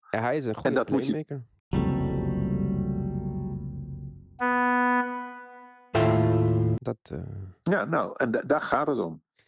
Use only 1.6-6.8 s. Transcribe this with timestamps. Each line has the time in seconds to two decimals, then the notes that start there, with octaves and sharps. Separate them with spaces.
1.73 F#1 C2 F2 F#3 G3 A3
4.40 B3
5.94 D#2 A2 A3 F4 E5 G5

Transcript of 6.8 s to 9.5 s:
Dat, uh... Ja, nou, en daar gaat het om.